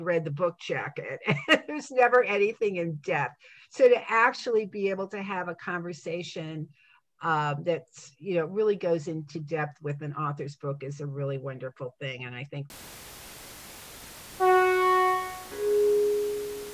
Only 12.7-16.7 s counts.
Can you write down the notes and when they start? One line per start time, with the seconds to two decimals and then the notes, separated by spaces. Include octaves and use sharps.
14.41 F#4
15.51 C#4 F4 G#4 A#4 B4